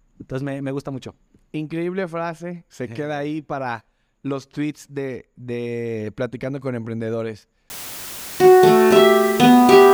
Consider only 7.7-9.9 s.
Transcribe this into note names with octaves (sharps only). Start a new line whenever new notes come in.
F#4
A3
G4 E5
B3
G4 E5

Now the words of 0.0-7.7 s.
Entonces me, me gusta mucho. Increíble frase. Se queda ahí para los tweets de, de Platicando con Emprendedores.